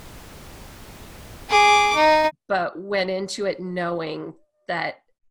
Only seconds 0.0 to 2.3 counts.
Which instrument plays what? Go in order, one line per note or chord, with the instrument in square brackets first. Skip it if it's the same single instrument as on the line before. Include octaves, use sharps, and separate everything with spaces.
[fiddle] G#4 D6
D#4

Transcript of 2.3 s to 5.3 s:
but went into it knowing that